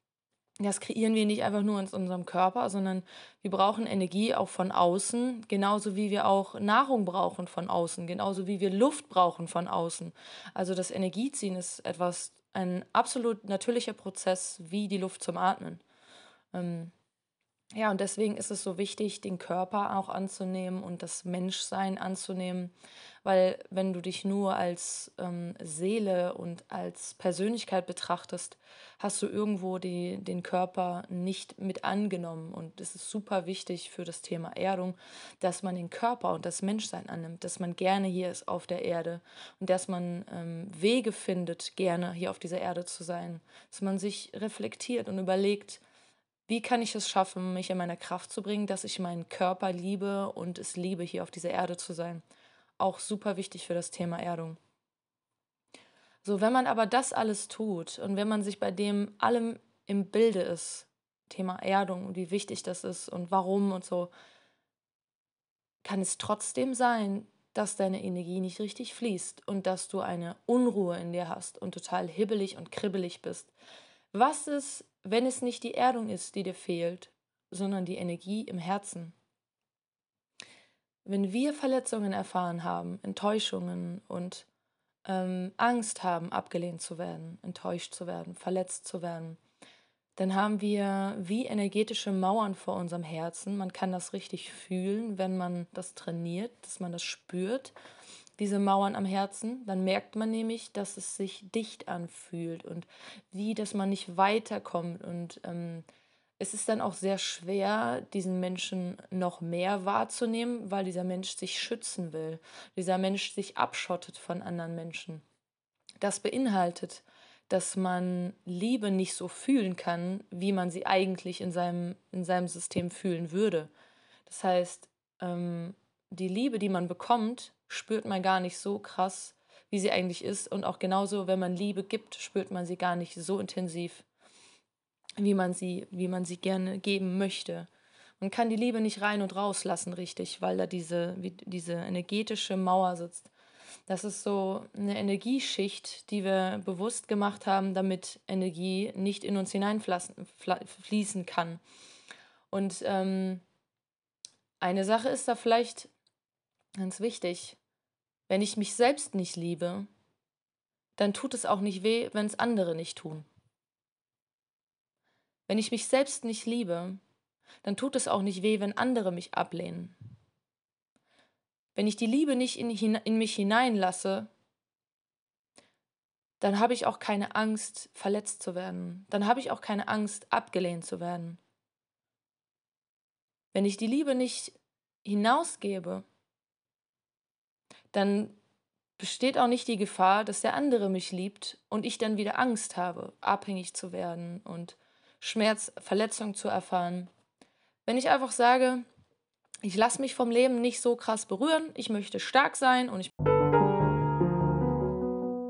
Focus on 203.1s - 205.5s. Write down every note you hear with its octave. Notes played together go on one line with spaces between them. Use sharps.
G1
A4 B4
D3
G#4 A#4
G3
D2
D2
F3
D2
B3
F#3
B3
B3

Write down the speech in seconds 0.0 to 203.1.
das kreieren wir nicht einfach nur in unserem Körper, sondern wir brauchen Energie auch von außen, genauso wie wir auch Nahrung brauchen von außen, genauso wie wir Luft brauchen von außen. Also das Energieziehen ist etwas, ein absolut natürlicher Prozess wie die Luft zum Atmen. Ähm, ja, und deswegen ist es so wichtig, den Körper auch anzunehmen und das Menschsein anzunehmen, weil wenn du dich nur als ähm, Seele und als Persönlichkeit betrachtest, hast du irgendwo die, den Körper nicht mit angenommen. Und es ist super wichtig für das Thema Erdung, dass man den Körper und das Menschsein annimmt, dass man gerne hier ist auf der Erde und dass man ähm, Wege findet, gerne hier auf dieser Erde zu sein, dass man sich reflektiert und überlegt, wie kann ich es schaffen, mich in meine Kraft zu bringen, dass ich meinen Körper liebe und es liebe, hier auf dieser Erde zu sein? Auch super wichtig für das Thema Erdung. So, wenn man aber das alles tut und wenn man sich bei dem allem im Bilde ist, Thema Erdung und wie wichtig das ist und warum und so, kann es trotzdem sein, dass deine Energie nicht richtig fließt und dass du eine Unruhe in dir hast und total hibbelig und kribbelig bist. Was ist, wenn es nicht die Erdung ist, die dir fehlt, sondern die Energie im Herzen. Wenn wir Verletzungen erfahren haben, Enttäuschungen und ähm, Angst haben, abgelehnt zu werden, enttäuscht zu werden, verletzt zu werden, dann haben wir wie energetische Mauern vor unserem Herzen. Man kann das richtig fühlen, wenn man das trainiert, dass man das spürt diese Mauern am Herzen, dann merkt man nämlich, dass es sich dicht anfühlt und wie, dass man nicht weiterkommt. Und ähm, es ist dann auch sehr schwer, diesen Menschen noch mehr wahrzunehmen, weil dieser Mensch sich schützen will, dieser Mensch sich abschottet von anderen Menschen. Das beinhaltet, dass man Liebe nicht so fühlen kann, wie man sie eigentlich in seinem, in seinem System fühlen würde. Das heißt, ähm, die Liebe, die man bekommt, spürt man gar nicht so krass, wie sie eigentlich ist. Und auch genauso, wenn man Liebe gibt, spürt man sie gar nicht so intensiv, wie man sie, wie man sie gerne geben möchte. Man kann die Liebe nicht rein und rauslassen, richtig, weil da diese, diese energetische Mauer sitzt. Das ist so eine Energieschicht, die wir bewusst gemacht haben, damit Energie nicht in uns hineinfließen kann. Und ähm, eine Sache ist da vielleicht ganz wichtig. Wenn ich mich selbst nicht liebe, dann tut es auch nicht weh, wenn es andere nicht tun. Wenn ich mich selbst nicht liebe, dann tut es auch nicht weh, wenn andere mich ablehnen. Wenn ich die Liebe nicht in, in mich hineinlasse, dann habe ich auch keine Angst, verletzt zu werden. Dann habe ich auch keine Angst, abgelehnt zu werden. Wenn ich die Liebe nicht hinausgebe, dann besteht auch nicht die Gefahr, dass der andere mich liebt und ich dann wieder Angst habe, abhängig zu werden und Schmerz, Verletzung zu erfahren. Wenn ich einfach sage, ich lasse mich vom Leben nicht so krass berühren, ich möchte stark sein und ich